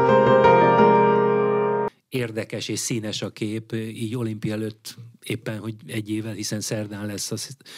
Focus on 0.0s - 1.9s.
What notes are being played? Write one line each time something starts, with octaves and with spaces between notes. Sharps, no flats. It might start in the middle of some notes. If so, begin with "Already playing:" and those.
Already playing: C3 A#4
G#3 C5
C3 C5
F3 A#4
C3 D5
G#3 A#4